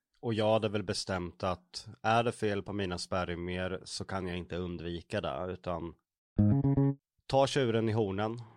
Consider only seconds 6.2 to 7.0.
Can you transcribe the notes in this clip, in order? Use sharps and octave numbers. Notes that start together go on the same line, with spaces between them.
G#2
C#3
C#3
C#3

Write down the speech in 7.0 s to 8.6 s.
ta tjuren i hornen.